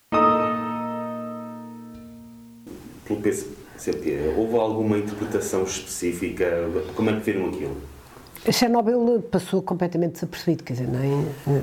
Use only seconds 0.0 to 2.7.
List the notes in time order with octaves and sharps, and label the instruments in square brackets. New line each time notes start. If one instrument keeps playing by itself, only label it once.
[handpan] A#3 [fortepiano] D#4 A4 D#6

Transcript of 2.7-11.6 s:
pelo PCP, houve alguma interpretação específica? Como é que viram aquilo? Chernobyl passou completamente desapercebido, quer dizer, nem,